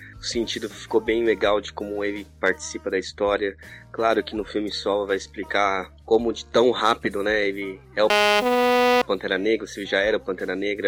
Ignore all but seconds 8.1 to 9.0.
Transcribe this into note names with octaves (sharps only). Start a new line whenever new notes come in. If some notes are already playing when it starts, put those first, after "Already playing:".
Already playing: G#3
B3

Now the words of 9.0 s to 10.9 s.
Pantera Negra, se ele já era o Pantera Negra.